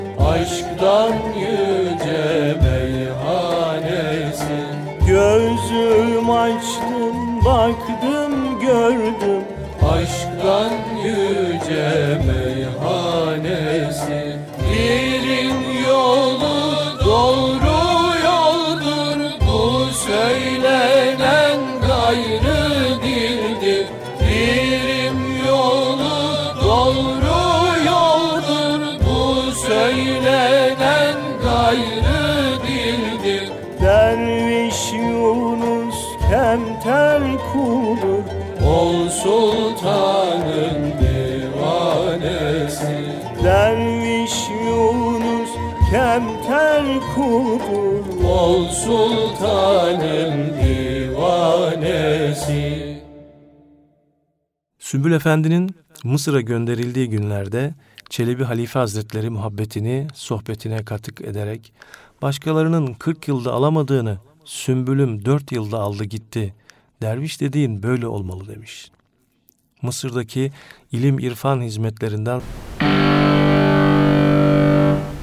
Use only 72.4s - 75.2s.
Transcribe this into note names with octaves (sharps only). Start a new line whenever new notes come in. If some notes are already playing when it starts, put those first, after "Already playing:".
D3 G3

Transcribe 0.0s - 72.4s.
Aşktan yüce meyhanesi Gözüm açtım baktım gördüm. Aşktan yüce meyhanesi Dilin yolu doğru sultanın divanesi Derviş Yunus kemter kuldur Ol sultanın divanesi Sümbül Efendi'nin Mısır'a gönderildiği günlerde Çelebi Halife Hazretleri muhabbetini sohbetine katık ederek başkalarının 40 yılda alamadığını Sümbülüm 4 yılda aldı gitti. Derviş dediğin böyle olmalı demiş. Mısır'daki ilim irfan hizmetlerinden